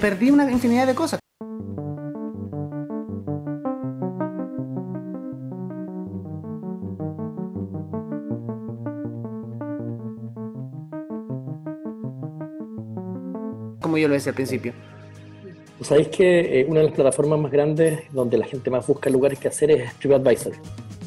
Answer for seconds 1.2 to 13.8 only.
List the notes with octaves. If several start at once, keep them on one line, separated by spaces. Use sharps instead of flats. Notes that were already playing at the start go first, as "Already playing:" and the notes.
A3
G2
D3
D4
A3
G2
D3
D4
A3
G2
D3
D4
C4
C3
F#3
D#4
C4
C3
F#3
D#4
C4
C3
F#3
D#4
F#3
G2
D#3
A3
F#3
G2
D#3
A3
F#3
G2
D#3
A3
D4
A#2
A3
A#2
D4
A#2
A3
A#2
D4
A#2
A3
A#2
A3
C3
D#3
D#4
A3
C3
D#3
D#4
A3
C3
D#3
D#4
A3
A2
F#3
C4
A3
A2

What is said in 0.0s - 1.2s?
perdí una infinidad de cosas,